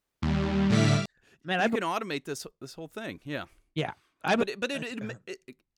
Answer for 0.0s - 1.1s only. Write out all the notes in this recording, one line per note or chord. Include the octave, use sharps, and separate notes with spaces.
D#2 G3
A2 D3 E5 D6 F6 B6